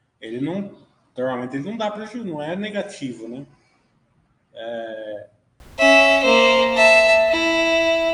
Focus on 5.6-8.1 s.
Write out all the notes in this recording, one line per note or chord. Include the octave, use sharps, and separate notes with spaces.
C#4 E5
A#3 C5
E5 A5
E4